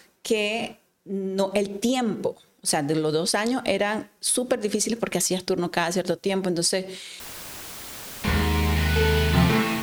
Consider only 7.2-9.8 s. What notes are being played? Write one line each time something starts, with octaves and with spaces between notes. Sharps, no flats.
D#2 G#2 G#3
C3 B4
A4
C3 F3 A4 B5
C3 E3 A3